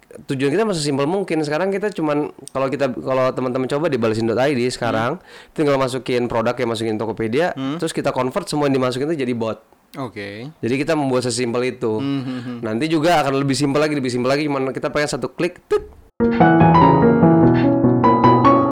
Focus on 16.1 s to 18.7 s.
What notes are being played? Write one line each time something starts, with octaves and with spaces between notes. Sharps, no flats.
A#3
E3 F#5
E2 G#5
B5
C#3 A#5
A#3
E3
B2
C#4
B2
A#3 B5
B2 B5
C#4 C#6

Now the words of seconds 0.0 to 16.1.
tujuan kita masih simpel mungkin. Sekarang kita cuman kalau kita kalau teman-teman coba di balesin.id sekarang Hmm. tinggal masukin produk yang masukin Tokopedia, terus kita convert semua yang dimasukin itu jadi bot. Oke. Jadi kita membuat sesimpel itu. Hmm, Nanti juga akan lebih simpel lagi, lebih simpel lagi. Cuman kita pengen satu klik, tuk,